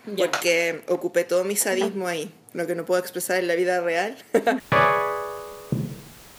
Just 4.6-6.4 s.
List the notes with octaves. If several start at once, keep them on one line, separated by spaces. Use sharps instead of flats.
G#4 B4 C#5 D5 E5 G#5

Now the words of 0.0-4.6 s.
Ya. Porque ocupé todo mi sadismo ahí. Lo que no puedo expresar en la vida real,